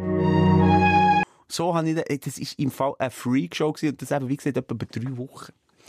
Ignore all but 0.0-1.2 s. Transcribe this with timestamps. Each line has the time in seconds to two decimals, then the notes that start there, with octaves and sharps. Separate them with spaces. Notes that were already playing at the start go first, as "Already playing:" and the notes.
Already playing: F#2 D#3 F#3
0.21 A#5
0.64 G#5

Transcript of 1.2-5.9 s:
So habe ich, das ist im Fall eine Freakshow gewesen und das eben, wie gesagt, etwa bei drei Wochen.